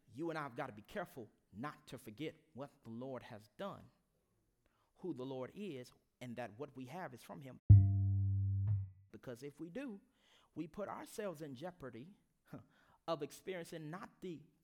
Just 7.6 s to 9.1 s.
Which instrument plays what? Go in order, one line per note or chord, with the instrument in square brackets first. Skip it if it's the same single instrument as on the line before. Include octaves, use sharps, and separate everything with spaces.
[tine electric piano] G2